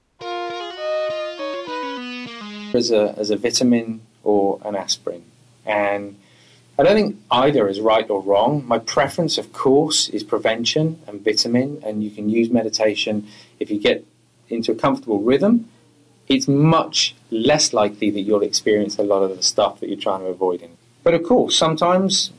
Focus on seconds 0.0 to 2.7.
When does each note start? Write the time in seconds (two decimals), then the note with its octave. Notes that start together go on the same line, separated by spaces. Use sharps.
0.22 F4 A#4
0.50 A#4
0.60 G#4
0.71 F#4
0.80 D#5
1.10 F4
1.39 D#4 C#5
1.54 F4
1.68 D#4 B4
1.83 C#4
1.97 B3
2.27 A#3
2.41 G#3